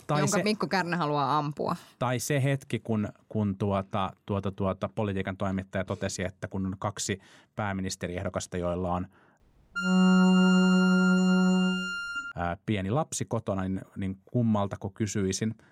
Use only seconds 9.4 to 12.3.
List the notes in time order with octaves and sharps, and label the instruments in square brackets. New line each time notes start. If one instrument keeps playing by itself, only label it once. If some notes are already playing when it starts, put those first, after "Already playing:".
[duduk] F#3 [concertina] F6